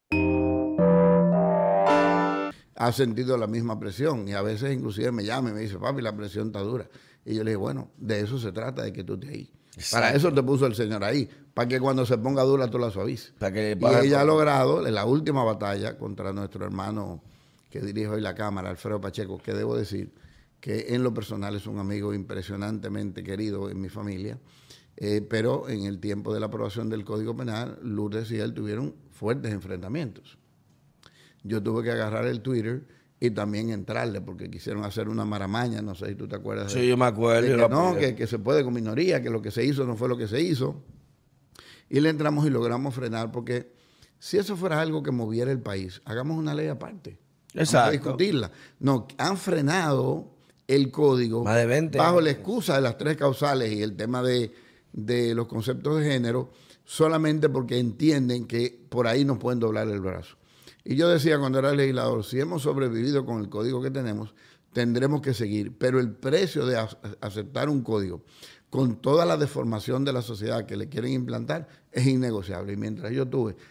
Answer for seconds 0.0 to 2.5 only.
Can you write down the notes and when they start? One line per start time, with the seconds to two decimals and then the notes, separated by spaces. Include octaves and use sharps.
0.12 F2 C3 D#4 D#7
0.78 F3 F4 B4 D5
1.32 G2 D#5
1.86 D4 A4 F5 B5